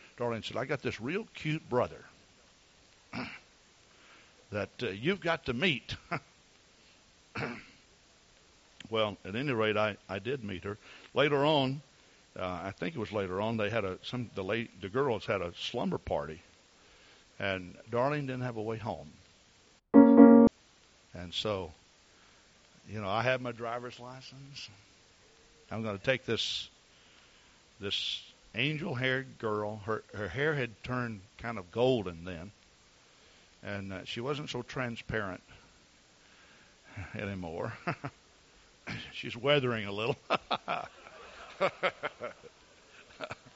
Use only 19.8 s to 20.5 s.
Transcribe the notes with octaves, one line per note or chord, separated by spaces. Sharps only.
A#3 C#4
A#3 C#4